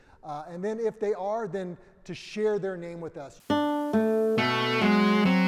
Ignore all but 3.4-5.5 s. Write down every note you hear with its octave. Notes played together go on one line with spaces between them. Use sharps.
D4
A3
B2 A3
F#3 G#3
F#3 C4